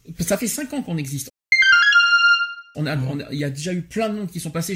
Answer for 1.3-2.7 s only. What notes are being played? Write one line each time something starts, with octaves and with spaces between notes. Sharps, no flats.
C7
G6
F6
G#6
F6